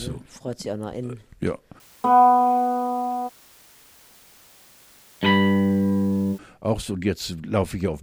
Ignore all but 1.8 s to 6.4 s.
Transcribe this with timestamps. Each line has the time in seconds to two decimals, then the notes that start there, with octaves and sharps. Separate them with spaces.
2.04 B3
5.23 G2 B4 B5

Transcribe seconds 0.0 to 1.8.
so. ne? Freut sich auch noch in. Ja,